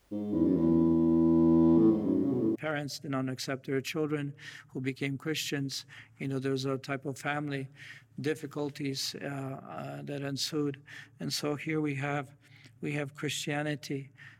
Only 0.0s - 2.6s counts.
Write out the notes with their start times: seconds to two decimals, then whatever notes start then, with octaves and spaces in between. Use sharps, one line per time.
0.12 G#2
0.33 E2
0.45 F#2
0.56 E2
1.77 A2
1.91 G#2
2.04 F#2
2.24 C#3
2.31 B2
2.40 A2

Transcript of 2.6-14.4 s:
parents did not accept their children who became christians you know there's a type of family difficulties uh, uh, that ensued. And so here we have we have christianity.